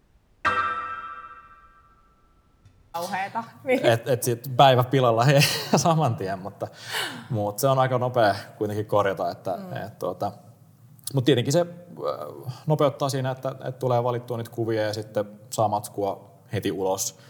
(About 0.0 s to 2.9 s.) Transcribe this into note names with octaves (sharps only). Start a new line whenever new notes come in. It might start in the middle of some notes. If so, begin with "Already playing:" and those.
D6 E6 F6 G6 A#6 E7